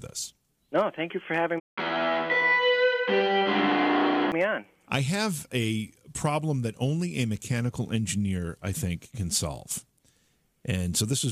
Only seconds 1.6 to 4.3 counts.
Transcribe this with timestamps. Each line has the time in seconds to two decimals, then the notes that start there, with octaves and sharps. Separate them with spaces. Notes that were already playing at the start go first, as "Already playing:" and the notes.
1.79 E2 E3
2.31 B4
3.09 G3
3.47 D3 G#3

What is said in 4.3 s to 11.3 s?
me on. I have a problem that only a mechanical engineer, I think, can solve. And so this is